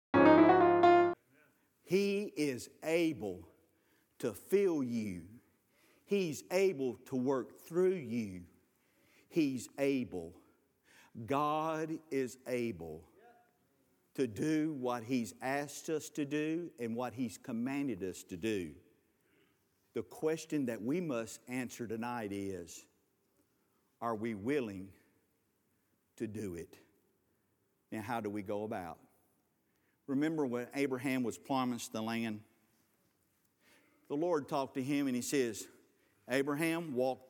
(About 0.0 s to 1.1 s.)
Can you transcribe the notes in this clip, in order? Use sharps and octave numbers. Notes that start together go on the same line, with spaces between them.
G#2 F3 G#3 C#4
D#4
E4
F#4
F4
F4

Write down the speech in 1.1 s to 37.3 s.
he is able to fill you, He's able to work through you. He's able. God is able to do what He's asked us to do and what He's commanded us to do. The question that we must answer tonight is Are we willing to do it? Now, how do we go about? Remember when Abraham was promised the land? The Lord talked to him and he says, Abraham, walked